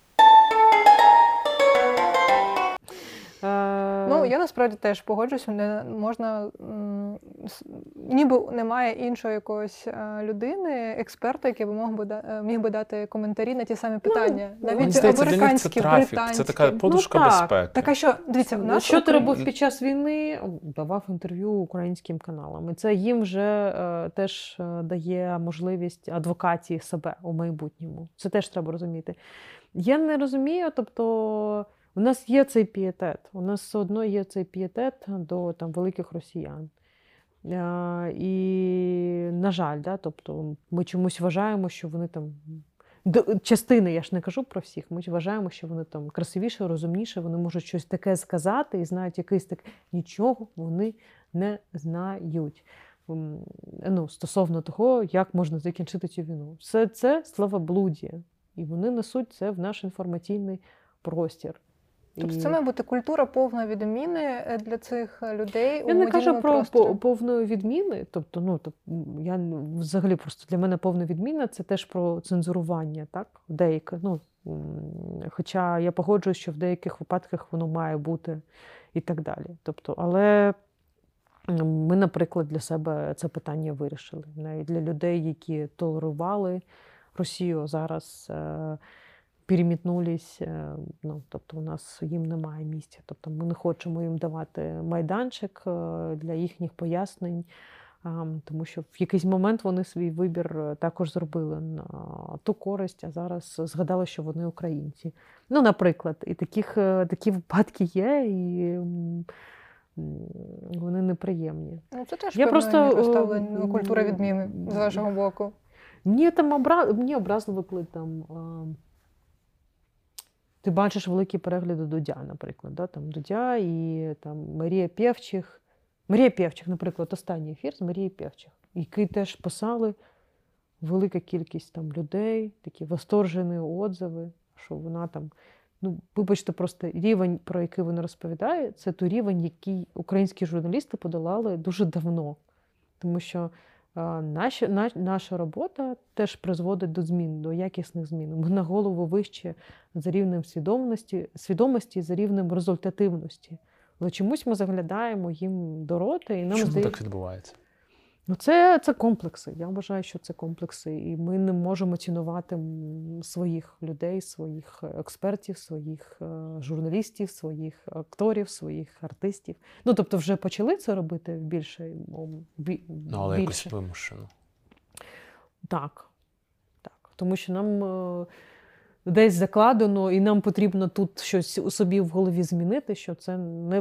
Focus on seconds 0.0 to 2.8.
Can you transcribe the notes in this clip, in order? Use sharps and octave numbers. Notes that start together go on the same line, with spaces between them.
A5
A4
G#4
G#5
A#5
D5
C#5
B3
F3
C5
G3
F#4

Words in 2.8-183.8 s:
Е, Ну, я насправді теж погоджуюся, не можна ніби немає іншої якоїсь е, людини, експерта, який би мог би да- е, міг би дати коментарі на ті самі питання. ну, Навіть здається, для них це трафік, це така подушка Ну, так. безпеки. Так а що, дивіться, в нас що ти робив під час війни? Давав інтерв'ю українським каналам. І це їм вже е, теж дає можливість адвокації себе у майбутньому. Це теж треба розуміти. Я не розумію, тобто. У нас є цей пієтет, у нас все одно є цей пієтет до там, великих росіян. Е, і, на жаль, да, тобто ми чомусь вважаємо, що вони там. До, частини, я ж не кажу про всіх, ми вважаємо, що вони там красивіше, розумніше, вони можуть щось таке сказати і знають якийсь так. Нічого вони не знають. Ну, стосовно того, як можна закінчити цю війну. Все це славоблудія. І вони несуть це в наш інформаційний простір. Тобто це має бути культура повної відміни е, для цих е, людей. Я у не кажу про просторі. повної відміни. Тобто, ну я взагалі просто для мене повна відміна це теж про цензурування, так? Деяке. Ну, хоча я погоджуюсь, що в деяких випадках воно має бути і так далі. Тобто, але ми, наприклад, для себе це питання вирішили. Навіть для людей, які толерували Росію зараз. Е, Перемітнулись, е, ну тобто у нас їм немає місця. Тобто ми не хочемо їм давати майданчик е, для їхніх пояснень, тому що в якийсь момент вони свій вибір е, також зробили на ту користь, а зараз згадали, що вони українці. Ну, наприклад, і таких, е, такі випадки є, і вони неприємні. Ну, це теж Я просто, просто е, ставлення культура відміни з вашого боку. Мені там обра... мені образливо, коли там. Ти бачиш великі перегляди Дудя, наприклад. Да? Там Дудя і там Марія Пєвчих. Марія Пєвчих, наприклад, останній ефір з Марією Пєвчих, який теж писали велика кількість там людей, такі восторжені отзиви, що вона там. Ну, вибачте, просто рівень, про який вона розповідає, це той рівень, який українські журналісти подолали дуже давно. Тому що а, Наша, на- наша робота теж призводить до змін, до якісних змін. Ми на голову вище за рівнем свідомості, свідомості за рівнем результативності. Але чомусь ми заглядаємо їм до роти, і нам Чому здає... так відбувається? Ну це, це комплекси. Я вважаю, що це комплекси. І ми не можемо цінувати своїх людей, своїх експертів, своїх е, журналістів, своїх акторів, своїх артистів. Ну тобто, вже почали це робити більше. бі- Ну, але якось вимушено. Так. так. Тому що нам е, десь закладено, і нам потрібно тут щось у собі в голові змінити, що це не